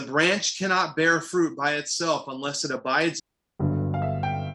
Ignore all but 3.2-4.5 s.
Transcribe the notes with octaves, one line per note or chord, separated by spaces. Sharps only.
G1 G2 D3 F#3
F5
E5
G5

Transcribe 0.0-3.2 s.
branch cannot bear fruit by itself unless it abides